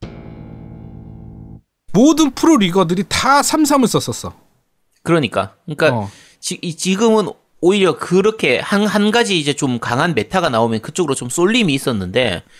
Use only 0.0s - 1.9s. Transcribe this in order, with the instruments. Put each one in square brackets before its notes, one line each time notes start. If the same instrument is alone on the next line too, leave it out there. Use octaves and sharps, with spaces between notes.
[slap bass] D#1 A1 D#2 C3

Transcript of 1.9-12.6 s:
모든 프로 리거들이 다 3-3을 썼었어. 그러니까. 그러니까 어. 지, 이- 지금은 오히려 그렇게 한, 한 가지 이제 좀 강한 meta가 나오면 그쪽으로 좀 쏠림이 있었는데